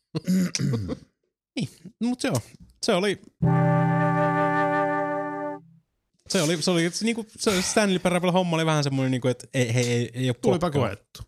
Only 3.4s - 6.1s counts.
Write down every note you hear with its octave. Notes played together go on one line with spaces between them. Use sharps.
C3 E3 D4 G4 D5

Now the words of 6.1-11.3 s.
se oli, se oli, se, niinku, se Stanley Parable homma oli vähän semmoinen, niinku, että ei, ei, ei, ei ole Tulipa pokkaa. koettu.